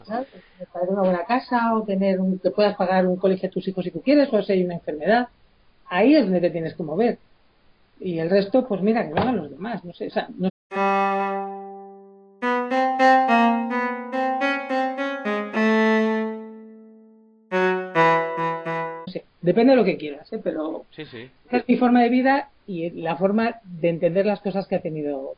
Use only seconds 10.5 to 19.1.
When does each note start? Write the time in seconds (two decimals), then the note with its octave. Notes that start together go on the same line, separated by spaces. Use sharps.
10.73 G3
12.42 B3
12.71 C4
12.99 C4
13.28 A#3
13.71 B3
14.13 C4
14.41 C#4
14.70 C4
14.98 C#4
15.25 G#3
15.54 A3
17.52 F#3
17.96 E3
18.38 E3
18.66 E3